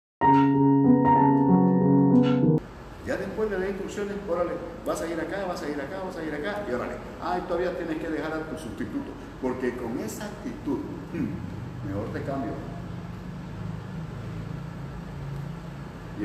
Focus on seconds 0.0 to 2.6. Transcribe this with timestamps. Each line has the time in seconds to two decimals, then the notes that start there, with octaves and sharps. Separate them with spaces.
0.21 C#3 A#5
0.54 C#3
0.84 B3
1.05 A#5
1.16 C#3 A5
1.48 F#3
1.80 C#3
2.11 B3
2.42 D#3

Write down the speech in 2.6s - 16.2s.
Ya después le da instrucciones, órale, vas a ir acá, vas a ir acá, vas a ir acá, y órale, ay, todavía tienes que dejar a tu sustituto, porque con esa actitud, hmm, mejor te cambio. Y